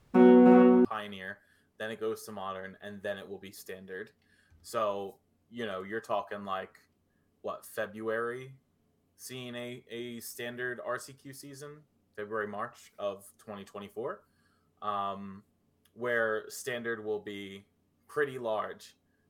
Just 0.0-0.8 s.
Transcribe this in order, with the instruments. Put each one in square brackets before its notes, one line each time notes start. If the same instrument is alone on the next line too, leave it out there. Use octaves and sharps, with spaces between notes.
[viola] F#3 [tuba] B3
[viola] F#3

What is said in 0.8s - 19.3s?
Pioneer. Then it goes to Modern, and then it will be Standard. So, you know, you're talking like what, February seeing a, a standard RCQ season, February, March of 2024, um, where standard will be pretty large.